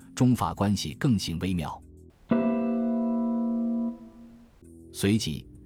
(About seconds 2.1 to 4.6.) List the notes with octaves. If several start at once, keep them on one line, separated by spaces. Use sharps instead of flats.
A#3 E4 G4 B4 C5 E5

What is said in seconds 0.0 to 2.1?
中法关系更形微妙。